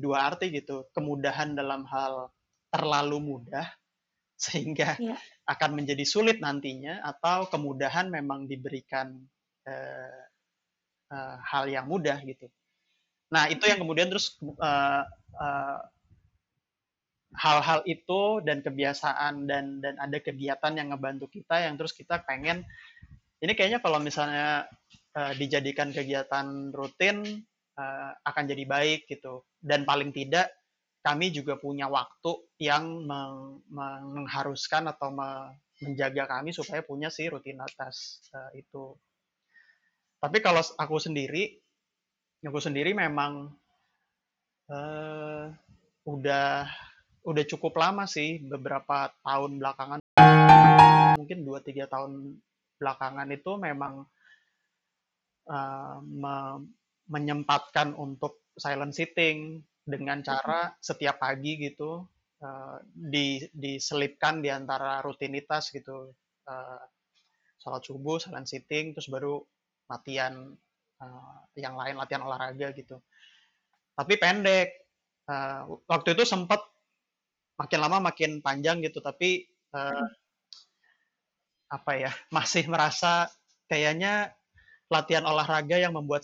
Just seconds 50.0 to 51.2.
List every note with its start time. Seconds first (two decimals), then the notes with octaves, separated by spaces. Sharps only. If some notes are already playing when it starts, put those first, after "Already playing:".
50.17 D#3 F#5 G#5
50.49 G5 A5
50.64 D#3
50.78 G#5 A#5